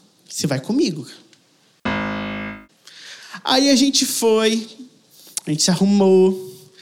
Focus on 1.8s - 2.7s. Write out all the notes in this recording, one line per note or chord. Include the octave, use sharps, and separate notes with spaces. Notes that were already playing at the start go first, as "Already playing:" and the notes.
G#1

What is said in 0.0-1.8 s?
você vai comigo.